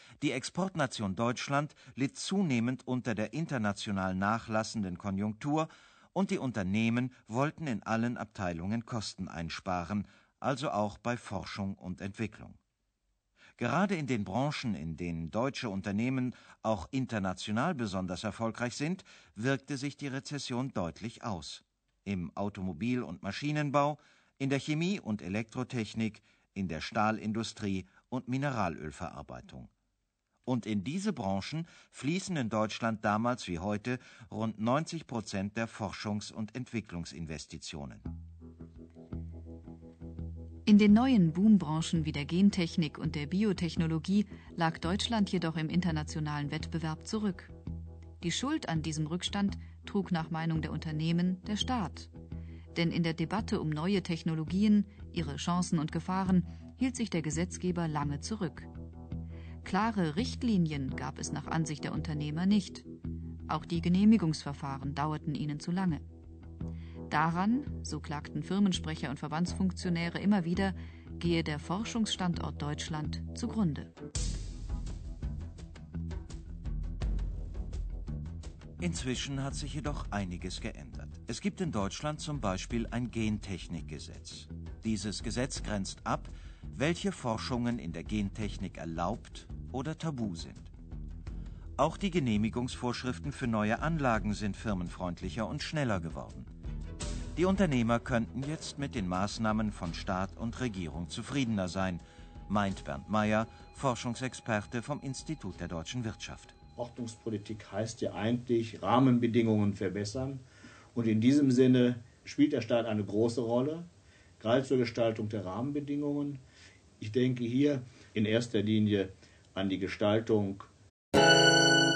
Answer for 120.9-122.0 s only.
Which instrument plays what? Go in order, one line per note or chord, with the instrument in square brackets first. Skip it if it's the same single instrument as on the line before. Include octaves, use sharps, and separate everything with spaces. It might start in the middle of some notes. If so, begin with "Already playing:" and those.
[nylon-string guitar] C#3 E3 A4 [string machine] F#6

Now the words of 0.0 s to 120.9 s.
Die Exportnation Deutschland litt zunehmend unter der international nachlassenden Konjunktur und die Unternehmen wollten in allen Abteilungen Kosten einsparen, also auch bei Forschung und Entwicklung. Gerade in den Branchen, in denen deutsche Unternehmen auch international besonders erfolgreich sind, wirkte sich die Rezession deutlich aus. Im Automobil- und Maschinenbau, in der Chemie- und Elektrotechnik, in der Stahlindustrie und Mineralölverarbeitung. Und in diese Branchen fließen in Deutschland damals wie heute rund 90 Prozent der Forschungs- und Entwicklungsinvestitionen. In den neuen Boombranchen wie der Gentechnik und der Biotechnologie lag Deutschland jedoch im internationalen Wettbewerb zurück. Die Schuld an diesem Rückstand trug nach Meinung der Unternehmen der Staat. Denn in der Debatte um neue Technologien, ihre Chancen und Gefahren hielt sich der Gesetzgeber lange zurück. Klare Richtlinien gab es nach Ansicht der Unternehmer nicht. Auch die Genehmigungsverfahren dauerten ihnen zu lange. Daran, so klagten Firmensprecher und Verbandsfunktionäre immer wieder, gehe der Forschungsstandort Deutschland zugrunde. Inzwischen hat sich jedoch einiges geändert. Es gibt in Deutschland zum Beispiel ein Gentechnikgesetz. Dieses Gesetz grenzt ab, welche Forschungen in der Gentechnik erlaubt oder tabu sind. Auch die Genehmigungsvorschriften für neue Anlagen sind firmenfreundlicher und schneller geworden. Die Unternehmer könnten jetzt mit den Maßnahmen von Staat und Regierung zufriedener sein, meint Bernd Meyer, Forschungsexperte vom Institut der deutschen Wirtschaft. Ordnungspolitik heißt ja eigentlich Rahmenbedingungen verbessern. Und in diesem Sinne spielt der Staat eine große Rolle, gerade zur Gestaltung der Rahmenbedingungen. Ich denke hier in erster Linie an die Gestaltung